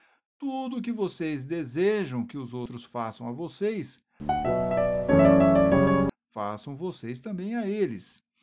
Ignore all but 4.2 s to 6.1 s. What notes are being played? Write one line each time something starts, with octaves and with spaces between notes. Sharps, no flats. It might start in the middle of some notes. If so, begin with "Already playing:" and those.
Already playing: D2
F#5
B2 F#3 B3 E5
E5
D5
F#2 E3 A3 C#4 C#5
E5
D5
E5
D5
F#2 C#3 G3 C#5
C#5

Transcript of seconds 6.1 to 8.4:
façam vocês também a eles.